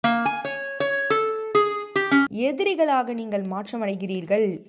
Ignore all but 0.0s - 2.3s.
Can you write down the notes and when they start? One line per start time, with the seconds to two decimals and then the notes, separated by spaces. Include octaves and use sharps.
0.04 A#3
0.25 G#5
0.45 C#5
0.80 C#5
1.10 A4
1.55 G#4
1.96 G4
2.11 C#4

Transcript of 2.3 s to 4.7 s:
எதிரிகளாக நீங்கள் மாற்றமடைகிறீர்கள்.